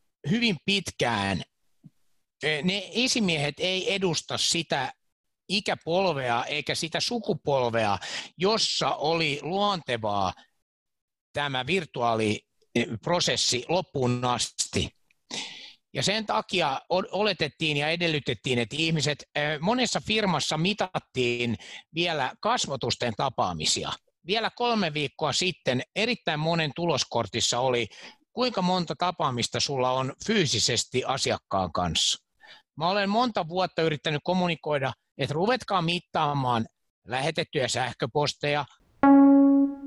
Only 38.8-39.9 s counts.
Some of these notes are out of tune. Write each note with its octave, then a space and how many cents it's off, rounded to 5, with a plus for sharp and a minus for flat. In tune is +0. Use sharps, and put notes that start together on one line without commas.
C#4 +0